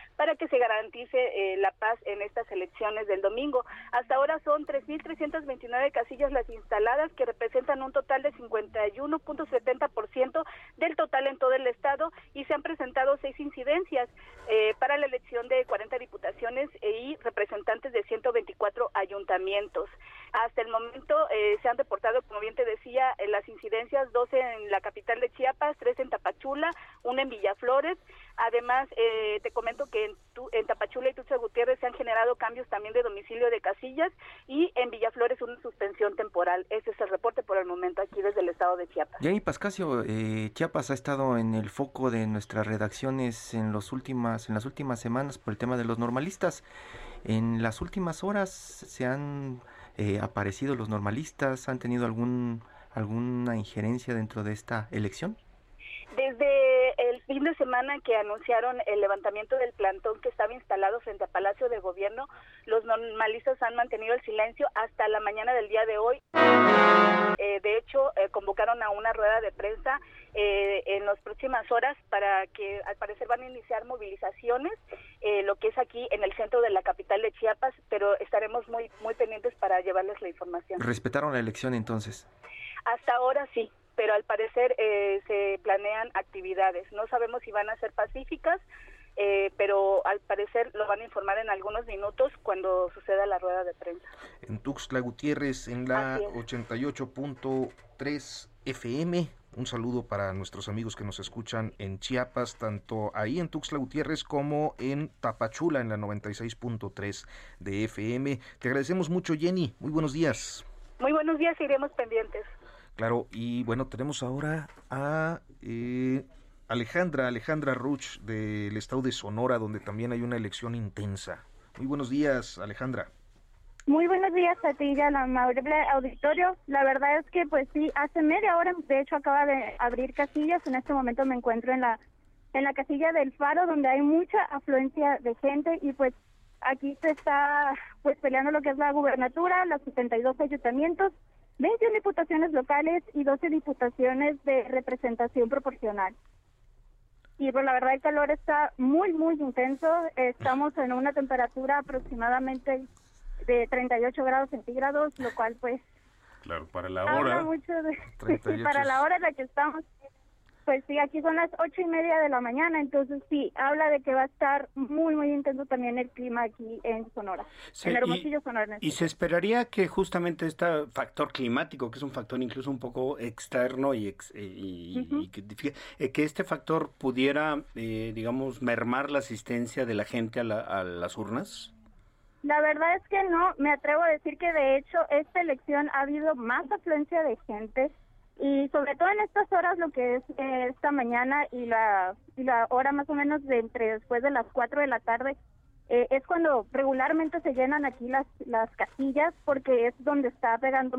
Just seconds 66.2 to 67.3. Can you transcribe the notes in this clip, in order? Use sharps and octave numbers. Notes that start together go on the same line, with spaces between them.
A2 B3 D#4 E4 F#4
F3 F#3 G#3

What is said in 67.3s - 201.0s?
Eh, de hecho, eh, convocaron a una rueda de prensa eh, en las próximas horas para que al parecer van a iniciar movilizaciones, lo que es aquí en el centro de la capital de Chiapas, pero estaremos muy, muy pendientes para llevarles la información. ¿Respetaron la elección entonces? Hasta ahora sí pero al parecer eh, se planean actividades. No sabemos si van a ser pacíficas, eh, pero al parecer lo van a informar en algunos minutos cuando suceda la rueda de prensa. En Tuxtla Gutiérrez, en la 88.3 FM. Un saludo para nuestros amigos que nos escuchan en Chiapas, tanto ahí en Tuxtla Gutiérrez como en Tapachula, en la 96.3 de FM. Te agradecemos mucho, Jenny. Muy buenos días. Muy buenos días, iremos pendientes. Claro, y bueno, tenemos ahora a eh, Alejandra, Alejandra Ruch del estado de Sonora, donde también hay una elección intensa. Muy buenos días, Alejandra. Muy buenos días a ti y a la amable auditorio. La verdad es que pues sí, hace media hora, de hecho acaba de abrir casillas. En este momento me encuentro en la en la casilla del Faro, donde hay mucha afluencia de gente y pues aquí se está pues peleando lo que es la gubernatura, los 72 ayuntamientos 21 diputaciones locales y 12 diputaciones de representación proporcional. Y pues la verdad el calor está muy, muy intenso. Estamos en una temperatura aproximadamente de 38 grados centígrados, lo cual pues... Claro, para la hora... Mucho de, para la hora en la que estamos pues sí, aquí son las ocho y media de la mañana, entonces sí, habla de que va a estar muy, muy intenso también el clima aquí en Sonora, en Hermosillo, Sonora. Y, se esperaría que justamente este factor climático, que es un factor incluso un poco externo y, eh, eh, que, este factor pudiera, eh, digamos, mermar la asistencia de la gente a, a las urnas. La verdad es que no, me atrevo a decir que de hecho esta elección ha habido más afluencia de gente y sobre todo en estas horas lo que es eh, esta mañana y la y la hora más o menos de entre después de las 4 de la tarde eh, es cuando regularmente se llenan aquí las las casillas porque es donde está pegando